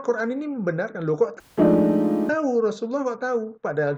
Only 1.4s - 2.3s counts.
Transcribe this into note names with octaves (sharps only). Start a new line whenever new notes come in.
F3 G#3 A3 D4 D#4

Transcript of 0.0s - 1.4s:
Al-Quran ini membenarkan. Loh kok